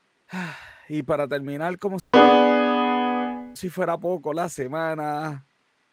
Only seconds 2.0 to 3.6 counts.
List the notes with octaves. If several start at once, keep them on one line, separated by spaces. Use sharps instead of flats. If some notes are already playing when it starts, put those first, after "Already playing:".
B3 D4 G#4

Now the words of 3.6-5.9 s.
si fuera poco, la semana,